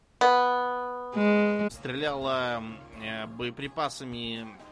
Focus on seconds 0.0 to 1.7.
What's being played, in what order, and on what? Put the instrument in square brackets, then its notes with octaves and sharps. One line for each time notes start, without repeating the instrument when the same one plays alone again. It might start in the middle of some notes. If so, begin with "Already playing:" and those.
[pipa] B3
[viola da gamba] G#3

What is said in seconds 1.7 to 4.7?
стреляло э, боеприпасами